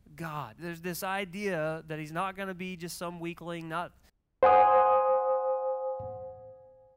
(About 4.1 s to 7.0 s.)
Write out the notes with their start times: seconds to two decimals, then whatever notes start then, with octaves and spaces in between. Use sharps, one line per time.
4.43 C5 F#5 G#5 D#6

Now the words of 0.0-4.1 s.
God. There's this idea that he's not going to be just some weakling, not